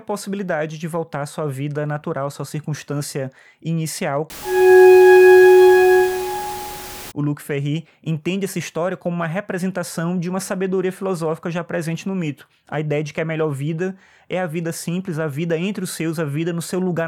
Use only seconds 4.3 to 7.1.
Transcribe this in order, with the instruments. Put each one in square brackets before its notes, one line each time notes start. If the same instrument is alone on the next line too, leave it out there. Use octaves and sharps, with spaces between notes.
[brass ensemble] F#4 G#5